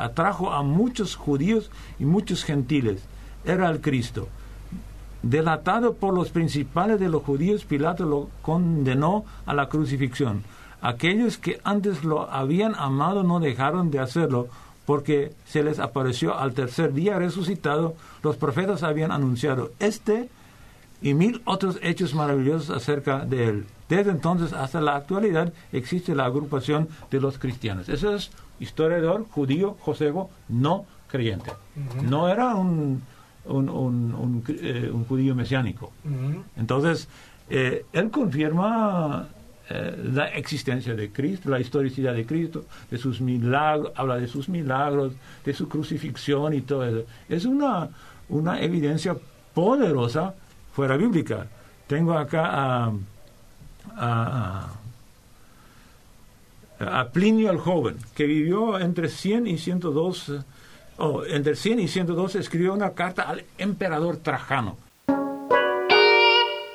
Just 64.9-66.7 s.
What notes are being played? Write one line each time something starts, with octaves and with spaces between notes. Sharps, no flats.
C#4
F#4 B4 C#5 D5
G#4 A#4 F#5